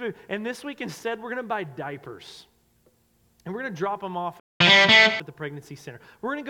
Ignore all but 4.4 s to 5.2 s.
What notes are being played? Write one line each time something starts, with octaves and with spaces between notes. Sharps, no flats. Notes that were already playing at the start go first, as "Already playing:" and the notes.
F3
G3
A3